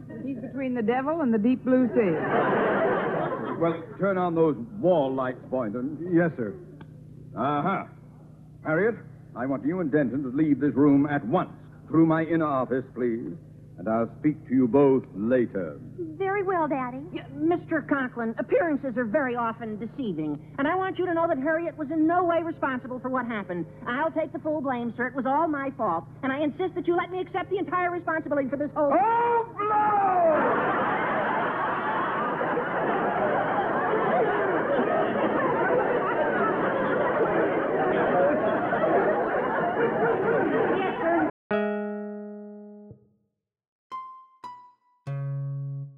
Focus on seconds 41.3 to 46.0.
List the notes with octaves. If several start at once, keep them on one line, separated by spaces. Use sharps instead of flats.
G#3 E5
C6
B5
C#3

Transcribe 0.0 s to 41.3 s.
He's between the devil and the deep blue sea. Well, turn on those wall lights, Boynton. Yes, sir. Uh-huh. Harriet, I want you and Denton to leave this room at once. Through my inner office, please. And I'll speak to you both later. Very well, Daddy. Yeah, Mr. Conklin, appearances are very often deceiving. And I want you to know that Harriet was in no way responsible for what happened. I'll take the full blame, sir. It was all my fault. And I insist that you let me accept the entire responsibility for this whole. Oh, blow! Yes, sir.